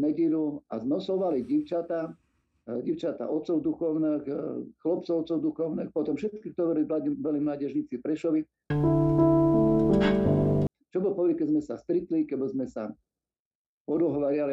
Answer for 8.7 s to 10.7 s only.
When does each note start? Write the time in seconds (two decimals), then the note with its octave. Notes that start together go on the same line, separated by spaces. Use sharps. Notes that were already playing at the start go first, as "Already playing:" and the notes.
Already playing: D3
8.83 E4
9.18 E4
9.53 A3
9.89 G3
10.25 G1